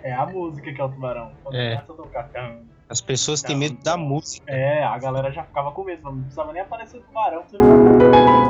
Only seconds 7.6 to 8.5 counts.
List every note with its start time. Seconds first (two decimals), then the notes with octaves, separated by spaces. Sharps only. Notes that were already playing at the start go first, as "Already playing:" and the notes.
Already playing: C#2 B2 G#3 F#4 G#4
7.69 E4
7.86 F#4
8.00 B4
8.13 G#5
8.27 B5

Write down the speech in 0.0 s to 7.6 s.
É a música que é o tubarão. Quando É. começa a tocar, tam, As pessoas têm medo da música. É, a galera já ficava com medo, não precisava nem aparecer o tubarão pra você